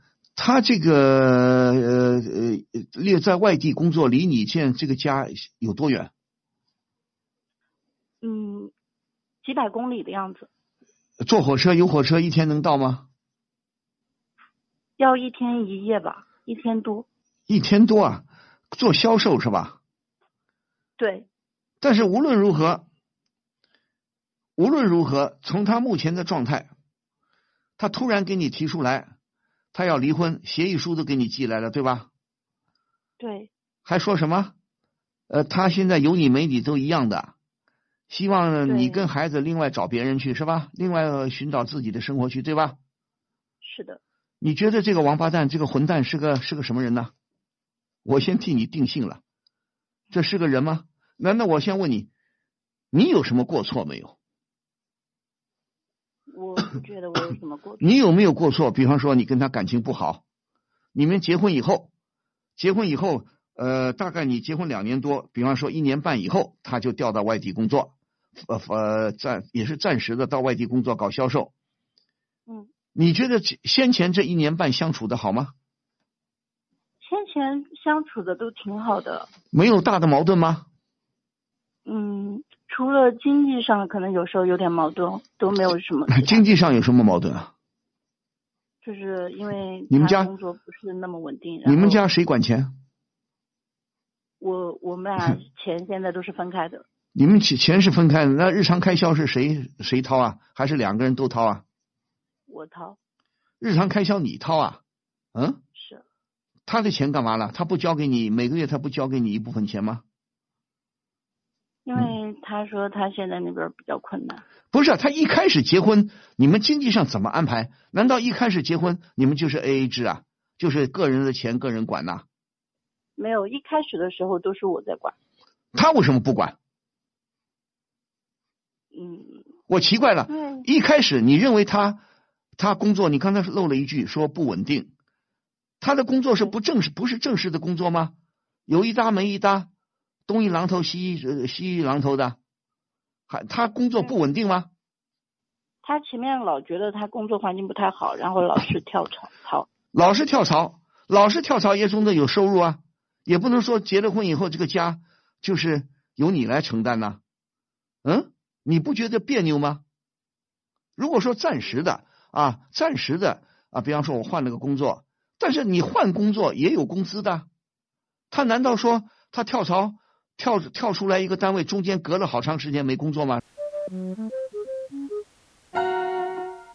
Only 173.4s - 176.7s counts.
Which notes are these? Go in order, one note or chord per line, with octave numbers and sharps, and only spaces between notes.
D5
D5
F#3
A3
C5
G#4
C5
C#4
G#4
F#4 F5 A#5 F#6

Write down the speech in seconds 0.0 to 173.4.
他这个呃呃列在外地工作，离你现在这个家有多远？嗯，几百公里的样子。坐火车有火车一天能到吗？要一天一夜吧，一天多。一天多啊，做销售是吧？对，但是无论如何，无论如何，从他目前的状态，他突然给你提出来，他要离婚，协议书都给你寄来了，对吧？对，还说什么？呃，他现在有你没你都一样的，希望你跟孩子另外找别人去是吧？另外呃寻找自己的生活去，对吧？是的，你觉得这个王八蛋，这个混蛋是个是个什么人呢？我先替你定性了，这是个人吗？难道我先问你，你有什么过错没有？我不觉得我有什么过错。你有没有过错？比方说你跟他感情不好，你们结婚以后，结婚以后，呃，大概你结婚两年多，比方说一年半以后，他就调到外地工作，呃呃暂也是暂时的到外地工作搞销售。嗯，你觉得这先前这一年半相处的好吗？先前相处的都挺好的，没有大的矛盾吗？嗯，除了经济上可能有时候有点矛盾，都没有什么。经济上有什么矛盾啊？就是因为你们家工作不是那么稳定。你们家谁管钱？我我们俩 钱现在都是分开的，你们钱钱是分开的，那日常开销是谁谁掏啊？还是两个人都掏啊？我掏日常开销你掏啊？嗯，是他的钱干嘛了？他不交给你，每个月他不交给你一部分钱吗？因为他说他现在那边比较困难，不是，他一开始结婚，你们经济上怎么安排？难道一开始结婚你们就是 A A 制啊？就是个人的钱个人管呐、没有一开始的时候都是我在管，他为什么不管？嗯，我奇怪了，对，一开始你认为他他工作，你刚才漏了一句说不稳定，他的工作是不正式，不是正式的工作吗？有一搭没一搭，东一榔头西一呃西一榔头的，还他工作不稳定吗？他前面老觉得他工作环境不太好，然后老是跳槽 槽，老是跳槽，老是跳槽也总得有收入啊，也不能说结了婚以后这个家就是由你来承担呐、嗯，你不觉得别扭吗？如果说暂时的啊，暂时的啊，比方说我换了个工作，但是你换工作也有工资的，他难道说他跳槽跳跳出来一个单位，中间隔了好长时间没工作吗？